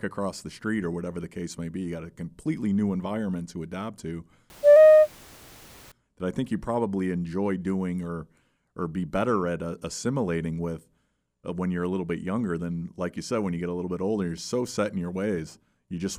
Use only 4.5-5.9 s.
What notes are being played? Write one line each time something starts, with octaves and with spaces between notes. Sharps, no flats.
D5
D#5